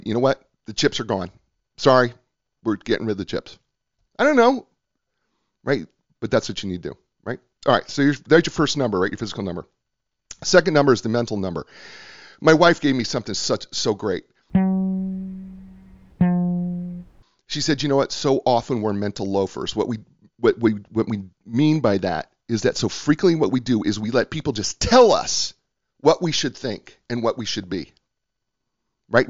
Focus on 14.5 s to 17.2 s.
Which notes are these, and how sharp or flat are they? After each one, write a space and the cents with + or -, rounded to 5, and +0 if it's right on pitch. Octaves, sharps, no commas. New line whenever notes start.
F#3 +40
F3 +20